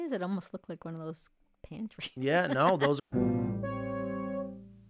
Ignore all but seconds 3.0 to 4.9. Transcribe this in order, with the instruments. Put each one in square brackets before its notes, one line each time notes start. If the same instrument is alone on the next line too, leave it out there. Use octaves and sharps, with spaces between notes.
[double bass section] A1 G3 [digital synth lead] B2 [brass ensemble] F3 F4
[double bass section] G3 [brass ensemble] C4 [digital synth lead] C#5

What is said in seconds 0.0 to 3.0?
is? It almost looked like one of those pantries. Yeah, no, those